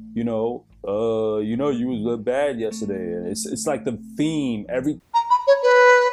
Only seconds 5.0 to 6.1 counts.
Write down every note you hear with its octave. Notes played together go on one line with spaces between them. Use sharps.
A#5
B5
C#5
B4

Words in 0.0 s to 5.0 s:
You know, uh, you know, you was bad yesterday. It's it's like the theme every.